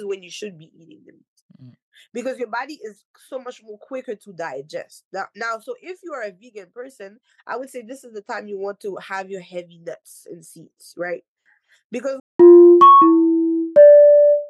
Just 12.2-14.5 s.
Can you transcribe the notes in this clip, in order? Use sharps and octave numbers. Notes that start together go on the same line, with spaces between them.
F4
C#6
E4
D5